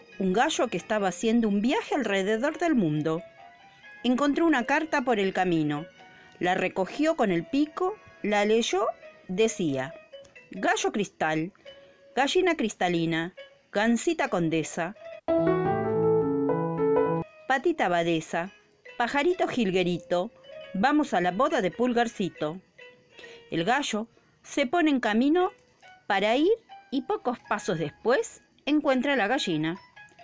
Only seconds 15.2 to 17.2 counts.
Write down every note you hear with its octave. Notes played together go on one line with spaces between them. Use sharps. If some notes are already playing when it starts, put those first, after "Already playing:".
E4
E3
F#4
A2 G4
A4
E3
A4
C#3 A4
E3 B4
C#3 A4
B4
E3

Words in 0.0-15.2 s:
un gallo que estaba haciendo un viaje alrededor del mundo. Encontró una carta por el camino, la recogió con el pico, la leyó, decía, Gallo Cristal, Gallina Cristalina, Gansita Condesa,